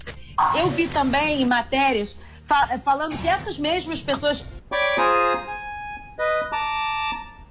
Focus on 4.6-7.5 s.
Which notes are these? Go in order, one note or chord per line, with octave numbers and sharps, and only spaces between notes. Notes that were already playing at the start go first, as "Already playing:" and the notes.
C#5 D5 G5 B5 C#6 D6
F4 G#4 C5 G#5 A#5 D#6
G#5
B4 D#5
A5 A#5 D6